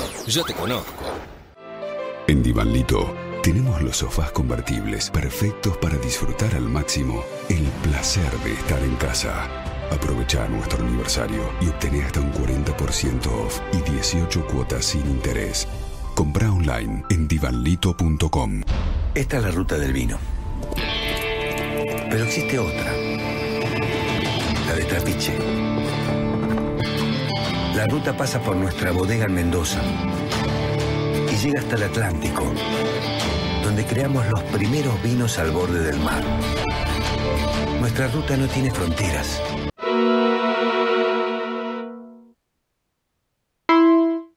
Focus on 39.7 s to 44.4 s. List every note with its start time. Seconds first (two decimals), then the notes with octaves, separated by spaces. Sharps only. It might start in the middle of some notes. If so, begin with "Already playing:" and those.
39.82 A#3 F#4 A#4 B4 E5
43.69 E4 C6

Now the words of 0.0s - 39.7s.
yo te conozco. En Divanlito tenemos los sofás convertibles perfectos para disfrutar al máximo el placer de estar en casa. Aprovecha nuestro aniversario y obtené hasta un 40% off y 18 cuotas sin interés. Compra online en divanlito.com. Esta es la ruta del vino. Pero existe otra. La de Trapiche. La ruta pasa por nuestra bodega en Mendoza y llega hasta el Atlántico, donde creamos los primeros vinos al borde del mar. Nuestra ruta no tiene fronteras,